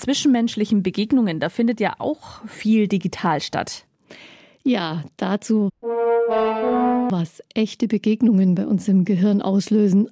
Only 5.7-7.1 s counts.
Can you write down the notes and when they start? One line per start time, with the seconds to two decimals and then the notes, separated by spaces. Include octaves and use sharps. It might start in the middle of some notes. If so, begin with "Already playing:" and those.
5.84 A#3
6.29 A3
6.63 B3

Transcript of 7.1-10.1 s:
was echte Begegnungen bei uns im Gehirn auslösen,